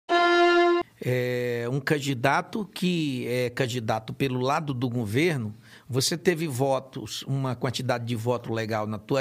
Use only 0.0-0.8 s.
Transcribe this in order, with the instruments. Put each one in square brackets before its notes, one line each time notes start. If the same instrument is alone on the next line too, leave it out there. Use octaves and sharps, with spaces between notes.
[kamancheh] F4